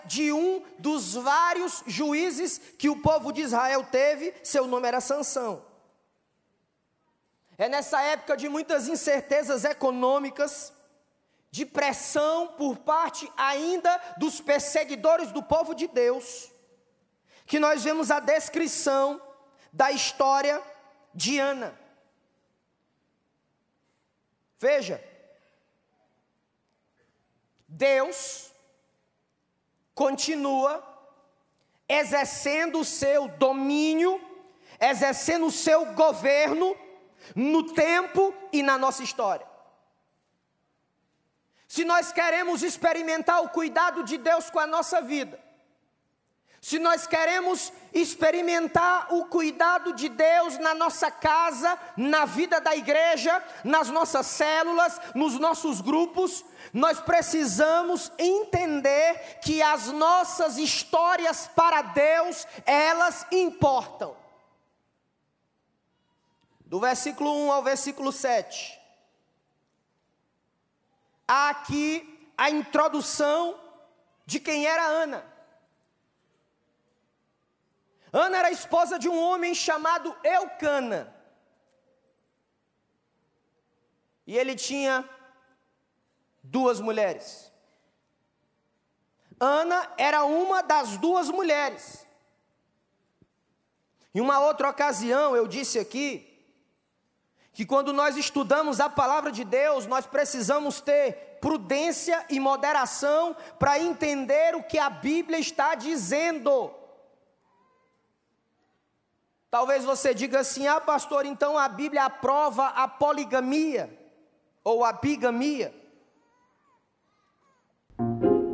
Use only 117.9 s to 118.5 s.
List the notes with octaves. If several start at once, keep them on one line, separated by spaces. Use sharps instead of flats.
A#2
G3 C4 F4 G#4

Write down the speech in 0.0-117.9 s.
de um dos vários juízes que o povo de Israel teve, seu nome era Sansão. É nessa época de muitas incertezas econômicas, de pressão por parte ainda dos perseguidores do povo de Deus, que nós vemos a descrição da história de Ana. Veja, Deus continua exercendo o seu domínio, exercendo o seu governo no tempo e na nossa história. Se nós queremos experimentar o cuidado de Deus com a nossa vida, se nós queremos experimentar o cuidado de Deus na nossa casa, na vida da igreja, nas nossas células, nos nossos grupos, nós precisamos entender que as nossas histórias para Deus, elas importam do versículo 1 ao versículo 7. Há aqui a introdução de quem era Ana. Ana era esposa de um homem chamado Eucana. E ele tinha duas mulheres. Ana era uma das duas mulheres. Em uma outra ocasião, eu disse aqui que quando nós estudamos a palavra de Deus, nós precisamos ter prudência e moderação para entender o que a Bíblia está dizendo. Talvez você diga assim: ah, pastor, então a Bíblia aprova a poligamia ou a bigamia.